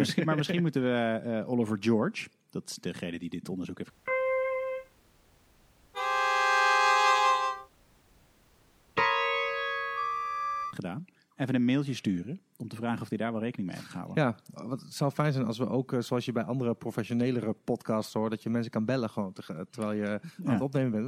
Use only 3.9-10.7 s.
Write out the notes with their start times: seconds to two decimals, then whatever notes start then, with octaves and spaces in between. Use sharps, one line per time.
4.08 C5
5.97 G4 G#4 C5
8.98 A#4 C#5 B5 C6 D#6 B6 D#7
9.97 D6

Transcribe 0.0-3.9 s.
Misschien, maar misschien moeten we eh, Oliver George, dat is degene die dit onderzoek heeft